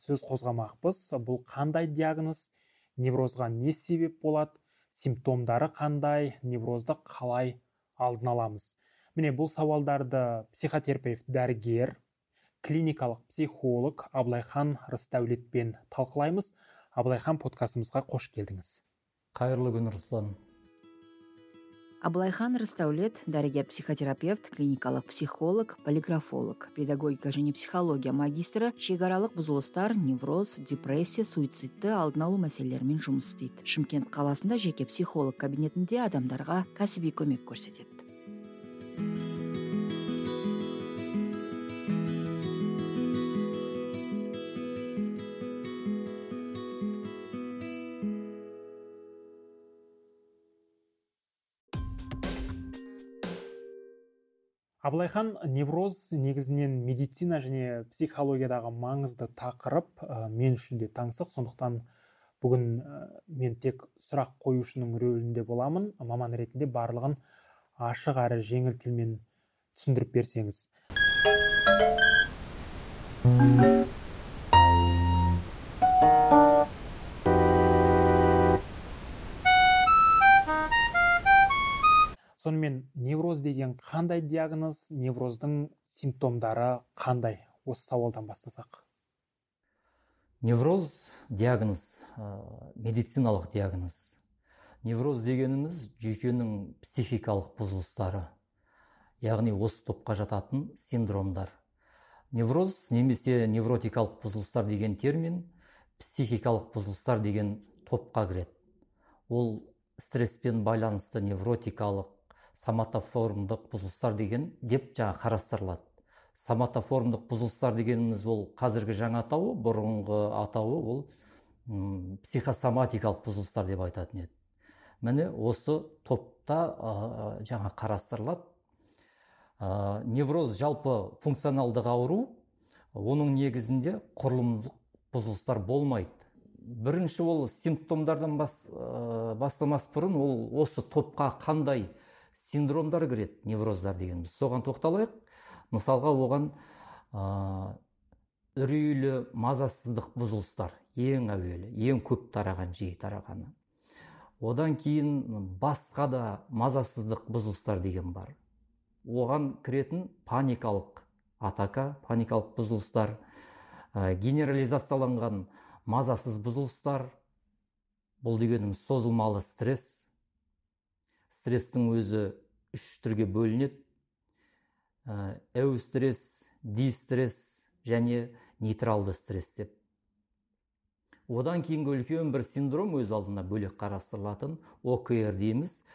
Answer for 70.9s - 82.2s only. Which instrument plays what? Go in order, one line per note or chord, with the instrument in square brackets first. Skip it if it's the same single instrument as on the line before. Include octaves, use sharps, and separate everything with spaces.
[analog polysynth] G#6
[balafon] G#4 D#5 G5
G#3 D5
A4 D#5 F5
[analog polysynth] G6 G#6
[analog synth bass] B2
[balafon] C#4 F4
A#3 G4 C#5
[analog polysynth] F2 [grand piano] A#5
[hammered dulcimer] F#5
D#3
D4
[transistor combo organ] F2 D#4 F#4 G4 B4
[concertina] F#5
E6
G5
D#4
A#5
F5
G5
C#6
D#6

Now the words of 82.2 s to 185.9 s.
сонымен невроз деген қандай диагноз невроздың симптомдары қандай? Осы сауалдан бастасақ. Невроз диагноз ә, медициналық диагноз. Невроз дегеніміз жүйкенің психикалық бұзылыстары яғни осы топқа жататын синдромдар. Невроз немесе невротикалық бұзылыстар деген термин психикалық бұзылыстар деген топқа кіреді. Ол стресспен байланысты невротикалық соматоформдық бұзылыстар деген деп жаңа қарастырылады. Соматоформдық бұзылыстар дегеніміз ол қазіргі жаңа атауы бұрынғы атауы ол психосоматикалық бұзылыстар деп айтатын еді. Міне осы топта ә, жаңа қарастырылады. Ә, невроз жалпы функционалдық ауру оның негізінде құрылымдық бұзылыстар болмайды. Бірінші ол симптомдардан бас, ә, бастамас бұрын ол осы топқа қандай синдромдар кіреді невроздар дегеніміз. Соған тоқталайық. Мысалға оған ә, үрейлі мазасыздық бұзылыстар ең әуелі ең көп тараған жиі тарағаны. Одан кейін басқа да мазасыздық бұзылыстар деген бар. Оған кіретін паникалық атака паникалық бұзылыстар ә, генерализацияланған мазасыз бұзылыстар бұл дегеніміз созылмалы стресс. Стресстің өзі үш түрге бөлінеді. Ә, эустресс дистресс және нейтралды стресс деп. Одан кейінгі үлкен бір синдром өз алдына бөлек қарастырылатын окр дейміз